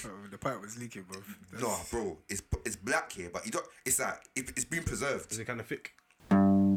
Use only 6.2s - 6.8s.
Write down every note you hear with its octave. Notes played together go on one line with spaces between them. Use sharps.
G2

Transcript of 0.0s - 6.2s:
Oh, the pipe was leaking, bro. That's- No, bro, it's it's black here, but you don't. It's like it, it's been preserved. Is it kind of thick?